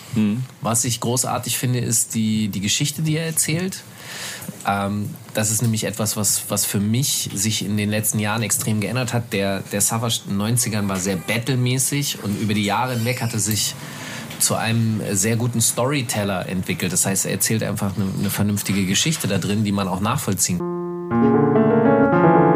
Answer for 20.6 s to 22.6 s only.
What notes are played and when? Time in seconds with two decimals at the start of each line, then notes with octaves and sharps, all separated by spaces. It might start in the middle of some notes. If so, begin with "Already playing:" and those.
Already playing: F3
21.11 A#2
21.22 C#3
21.34 D3
21.55 A3
21.70 A#3
21.85 C#4
22.00 C#4
22.12 F3
22.23 E3
22.35 D3